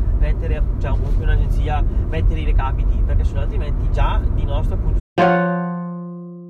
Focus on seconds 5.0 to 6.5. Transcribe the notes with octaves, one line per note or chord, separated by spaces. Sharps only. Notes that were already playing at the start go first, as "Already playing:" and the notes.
F3 F4 C#5 F#5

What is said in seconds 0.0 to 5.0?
mettere, cioè comunque un'agenzia, mettere i recapiti, perché se no altrimenti già di nostro appunto,